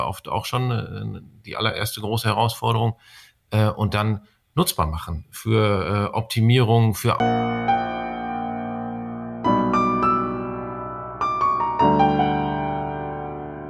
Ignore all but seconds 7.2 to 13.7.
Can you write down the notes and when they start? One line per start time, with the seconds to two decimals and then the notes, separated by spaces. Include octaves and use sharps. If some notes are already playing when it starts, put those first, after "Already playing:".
Already playing: A#1 A#2 A#3 F#5
7.68 G5
9.44 B1 B2 G3 B5
9.73 D6
10.03 E6
11.21 D6
11.41 C#6
11.60 A#5
11.79 D2 D3 G3 A#5
11.99 G5
12.19 F#5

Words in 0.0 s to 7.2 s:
oft auch schon äh, die allererste große Herausforderung. Äh, und dann nutzbar machen für äh, Optimierung, für